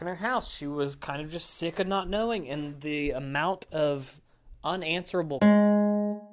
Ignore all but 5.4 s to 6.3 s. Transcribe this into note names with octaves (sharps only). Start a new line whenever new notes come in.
G#3